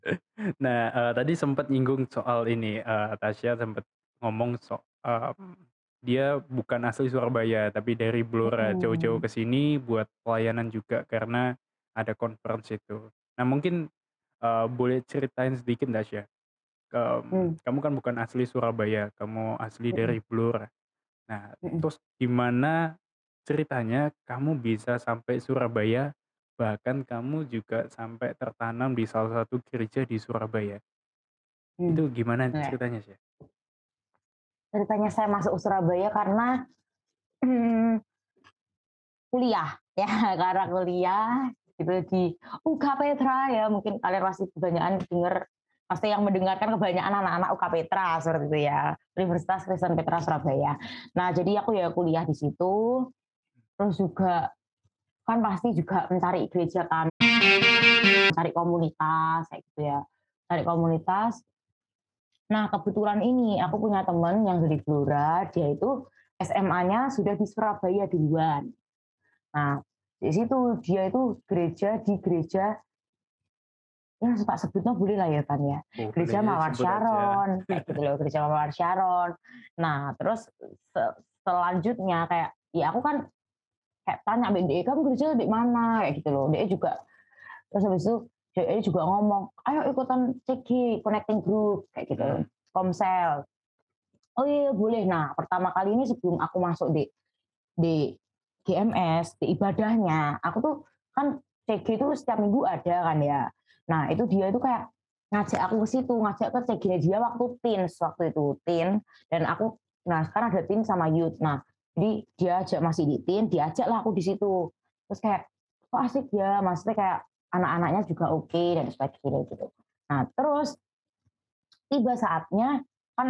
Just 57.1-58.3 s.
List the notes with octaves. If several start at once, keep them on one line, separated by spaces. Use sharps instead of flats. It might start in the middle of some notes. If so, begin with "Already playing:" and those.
A#3
G3
A#3
A#3
G3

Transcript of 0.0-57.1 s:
Nah, eh, tadi sempat nyinggung soal ini, eh, Tasya sempat ngomong soal dia bukan asli Surabaya, tapi dari Blora jauh-jauh ke sini buat pelayanan juga karena ada conference itu. Nah, mungkin eh, boleh ceritain sedikit Tasya. Ke- Hmm. Kamu kan bukan asli Surabaya, kamu asli Mm-mm. dari Blora. Nah, Mm-mm. terus gimana ceritanya kamu bisa sampai Surabaya, bahkan kamu juga sampai tertanam di salah satu gereja di Surabaya. Hmm. Itu gimana Nah. ceritanya sih? Ceritanya saya masuk Surabaya karena hmm, kuliah ya karena kuliah gitu di UK Petra ya mungkin kalian pasti kebanyakan dengar pasti yang mendengarkan kebanyakan anak-anak UK Petra seperti itu ya Universitas Kristen Petra Surabaya. Nah jadi aku ya kuliah di situ terus juga kan pasti juga mencari gereja kan,